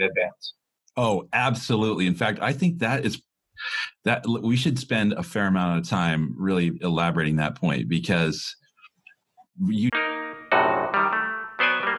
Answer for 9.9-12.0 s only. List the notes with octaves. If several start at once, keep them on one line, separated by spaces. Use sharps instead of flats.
A#3 D#4 A#4
A#1 F#2 A2 C3 D#4 F#4
D#3 G3
A3
F#3 B3 C5 D5 G#5
G3 A#3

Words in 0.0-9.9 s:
advance. Oh, absolutely. In fact, I think that is that we should spend a fair amount of time really elaborating that point because you